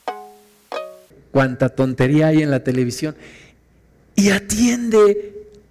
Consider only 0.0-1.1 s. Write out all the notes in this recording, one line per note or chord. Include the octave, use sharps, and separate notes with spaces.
G#3 F#5
F#3 C#5 D#5